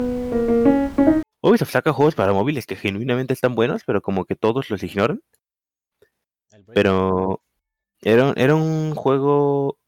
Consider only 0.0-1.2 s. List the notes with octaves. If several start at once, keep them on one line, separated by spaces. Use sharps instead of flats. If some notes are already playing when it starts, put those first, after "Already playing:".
Already playing: B3
A#3
A#3
C#4
C#4
D#4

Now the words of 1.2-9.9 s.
Ubisoft saca juegos para móviles que genuinamente están buenos, pero como que todos los ignoran. Pero era, era un juego.